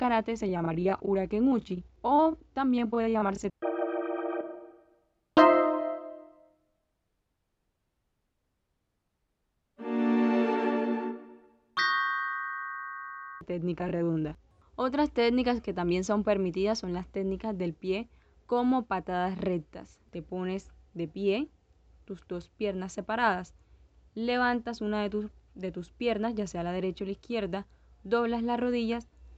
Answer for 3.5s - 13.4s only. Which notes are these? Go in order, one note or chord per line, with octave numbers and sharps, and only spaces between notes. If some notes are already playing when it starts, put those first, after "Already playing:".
E4 F4 A#4 D5 D#5 G5
D#4 F4 C5 D#5 E5 C6
A#3 D4 F#4 A4 A#4 A5
C#6 D#6 F#6 G6 A#6 B6